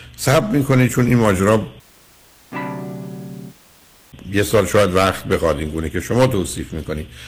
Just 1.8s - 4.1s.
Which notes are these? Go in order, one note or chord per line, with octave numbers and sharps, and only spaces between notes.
D2 C3 F#3 D4 A5 B5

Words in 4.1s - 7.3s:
یه سال شاید وقت بخواد این گونه که شما توصیف می‌کنید.